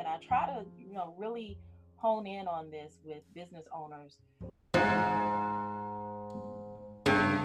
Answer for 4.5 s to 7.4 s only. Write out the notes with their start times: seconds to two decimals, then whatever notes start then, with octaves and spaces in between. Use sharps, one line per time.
4.74 G#2 F3
7.06 G2 C#3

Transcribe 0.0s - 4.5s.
I try to you know really hone in on this with business owners.